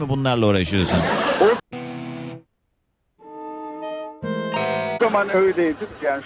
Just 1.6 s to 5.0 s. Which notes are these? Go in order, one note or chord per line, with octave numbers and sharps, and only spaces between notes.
C#2 C3 E3 B3
D#4 A4
D#5
E3 G#3 A3 A#4 C5
B4 E5 F#5 A#5